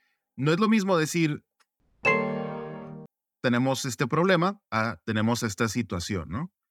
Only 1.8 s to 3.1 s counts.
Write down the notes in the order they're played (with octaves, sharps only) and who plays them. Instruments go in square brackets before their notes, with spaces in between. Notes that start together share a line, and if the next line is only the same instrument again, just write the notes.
[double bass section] D#3 G3 A#3 [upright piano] A4 C#5 C6 [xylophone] C7 E7